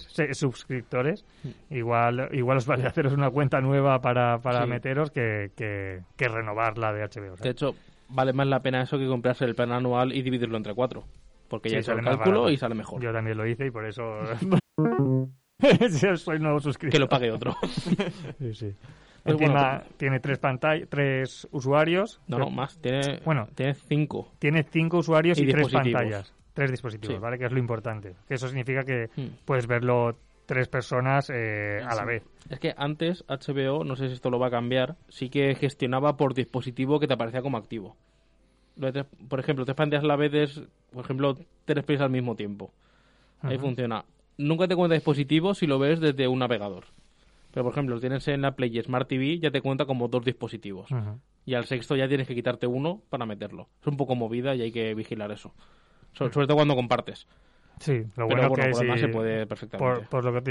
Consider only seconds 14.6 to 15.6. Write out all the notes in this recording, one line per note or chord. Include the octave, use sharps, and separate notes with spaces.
D#3
A#3
F#4
C#3
C3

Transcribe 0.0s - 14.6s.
se- suscriptores, igual igual os vale haceros una cuenta nueva para, para Sí. meteros que, que, que renovar la de HBO. De hecho, vale más la pena eso que comprarse el plan anual y dividirlo entre cuatro. Porque ya he hecho el cálculo y sale mejor. Yo también lo hice y por eso